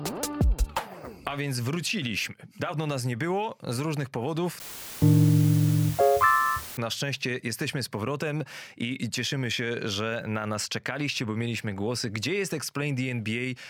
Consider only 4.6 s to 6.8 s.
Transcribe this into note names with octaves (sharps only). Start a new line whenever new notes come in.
A2 D#3 D4
G#4 C#5 F5
C6 D6 E6 A6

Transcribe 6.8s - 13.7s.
Na szczęście jesteśmy z powrotem i cieszymy się, że na nas czekaliście, bo mieliśmy głosy. Gdzie jest Explain the NBA?